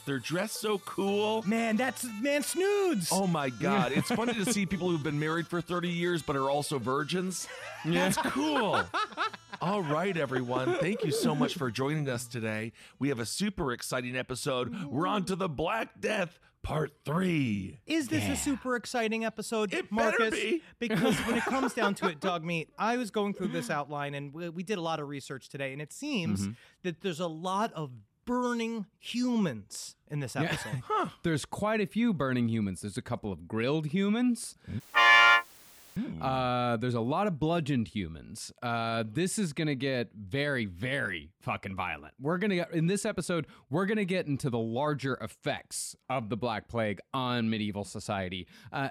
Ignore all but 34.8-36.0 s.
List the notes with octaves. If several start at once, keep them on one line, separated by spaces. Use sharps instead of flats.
C#4 F4 A#4 D5